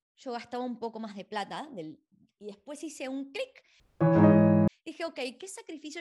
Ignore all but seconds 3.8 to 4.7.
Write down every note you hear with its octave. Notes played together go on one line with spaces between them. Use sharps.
E3 C#5
G#2 C#5
D#5
G#2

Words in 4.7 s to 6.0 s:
dije, ok, ¿qué sacrificio?